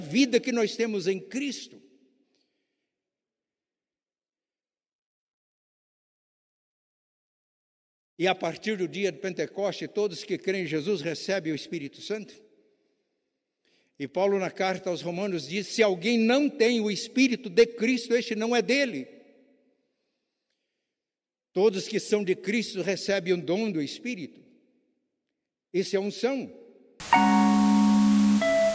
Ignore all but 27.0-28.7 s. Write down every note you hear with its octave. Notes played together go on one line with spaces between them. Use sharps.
G#3 C#4 F#5 A#5
E5